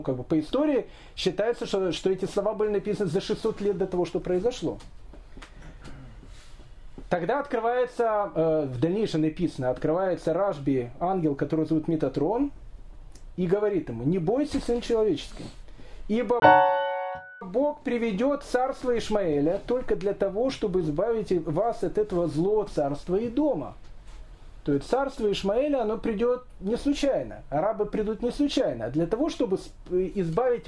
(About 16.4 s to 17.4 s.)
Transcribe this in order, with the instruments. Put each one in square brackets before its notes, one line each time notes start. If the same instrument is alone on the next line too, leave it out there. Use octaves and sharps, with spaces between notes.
[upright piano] C#5 F#5 A5 A#5 F#6